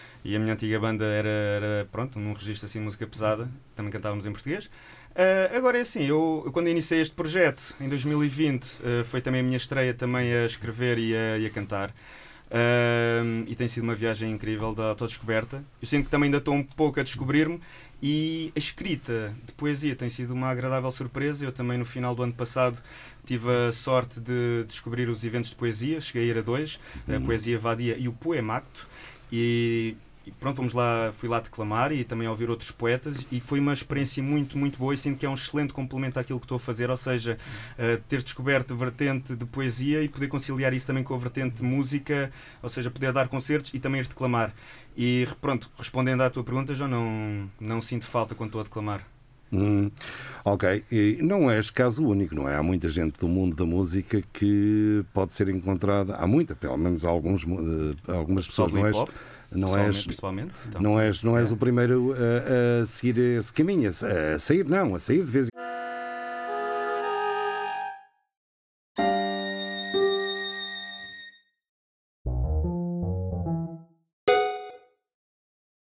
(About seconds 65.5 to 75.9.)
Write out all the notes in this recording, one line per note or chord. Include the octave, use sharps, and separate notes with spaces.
B3 F4
G#4
G5 G#5 A#5
G3 D4 F5 A#6
G4
B1
D#2
F3
F#2
F2
E3
G#4 B4 F#5